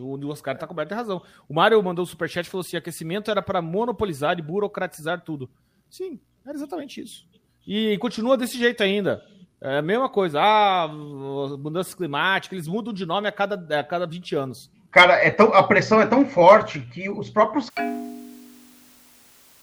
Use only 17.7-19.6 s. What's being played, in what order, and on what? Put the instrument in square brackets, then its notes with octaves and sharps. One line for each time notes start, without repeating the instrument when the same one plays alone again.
[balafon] B3 D4 G#4 F5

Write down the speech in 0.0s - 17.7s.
O Duas Caras tá coberto de razão. O Mário mandou o superchat e falou assim: aquecimento era para monopolizar e burocratizar tudo. Sim, era exatamente isso. E continua desse jeito ainda. É a mesma coisa. Ah, mudanças climáticas, eles mudam de nome a cada, a cada 20 anos. Cara, é tão, a pressão é tão forte que os próprios